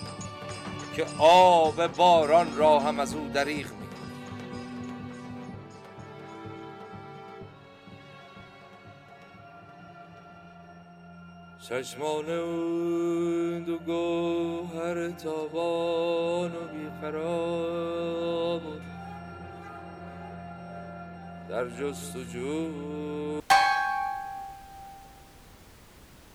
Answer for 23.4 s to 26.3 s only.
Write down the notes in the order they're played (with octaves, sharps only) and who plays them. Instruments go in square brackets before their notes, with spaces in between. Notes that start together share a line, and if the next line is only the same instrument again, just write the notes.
[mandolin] G5 G#5 C#6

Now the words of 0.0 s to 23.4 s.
که آب باران را هم از او دریغ چشمان اون دو گوهر تابان و بیقرار. در جستجوی